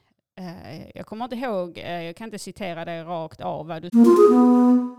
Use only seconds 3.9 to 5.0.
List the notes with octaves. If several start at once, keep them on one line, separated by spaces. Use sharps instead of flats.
A#3
F4
G#4
B3